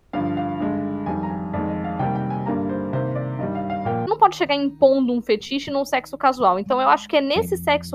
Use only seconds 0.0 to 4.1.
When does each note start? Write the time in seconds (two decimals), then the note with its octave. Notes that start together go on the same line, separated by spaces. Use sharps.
0.13 G2 D3 F3 F5
0.37 F5
0.60 G2 D3 G#3
1.06 F2 D#3 G3 G#5
1.23 A#5
1.30 G#5
1.53 F2 D#3 G#3 D5
1.68 D#5
1.84 F5
1.99 C3 D#3 G3 A#3 G5
2.15 G5
2.30 G#5
2.46 G2 D3 G3 A#3 A#5
2.69 C5
2.93 C3 D#3 A#3 C5
3.15 D5
3.39 G2 D#3 G3 D#5
3.55 F5
3.70 F5
3.85 A#2 F3 A#3 G5